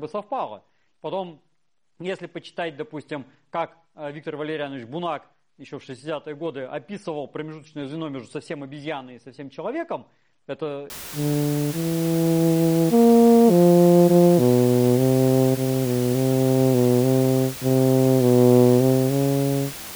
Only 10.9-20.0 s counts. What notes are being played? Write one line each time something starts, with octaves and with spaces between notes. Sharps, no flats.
D3
E3
A#3
F3
F3
B2
C3
C3
B2
C3
B2
C3
C3
B2
C3
C#3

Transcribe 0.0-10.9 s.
бы совпало. Потом, если почитать, допустим, как э, Виктор Валерьянович Бунак еще в 60-е годы описывал промежуточное звено между совсем обезьяной и совсем человеком, это